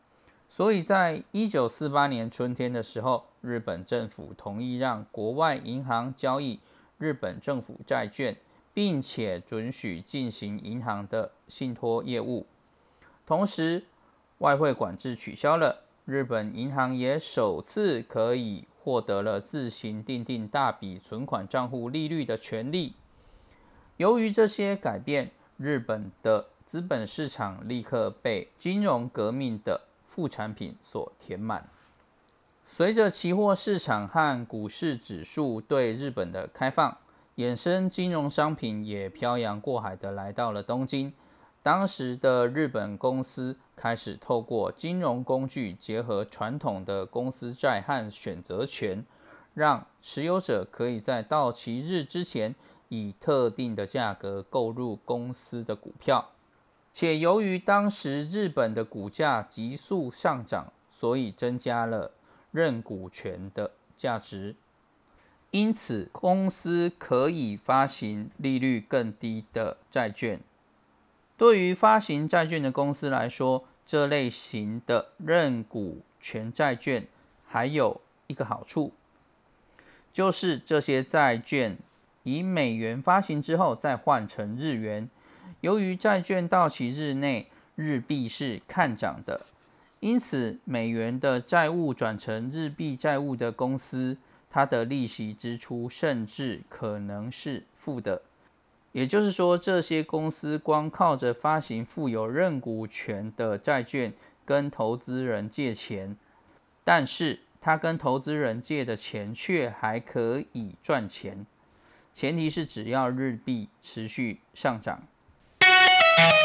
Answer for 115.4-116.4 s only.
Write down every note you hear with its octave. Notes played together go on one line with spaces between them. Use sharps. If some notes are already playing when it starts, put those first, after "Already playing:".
F#4
F#5
E5
E3
D#5